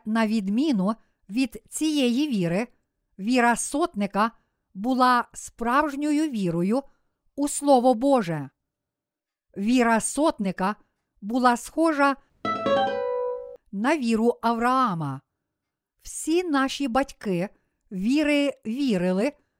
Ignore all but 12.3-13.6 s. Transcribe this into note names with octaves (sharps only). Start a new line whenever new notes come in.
E5
E5
C#5
G5
B4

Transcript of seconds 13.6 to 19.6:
на віру Авраама. Всі наші батьки віри вірили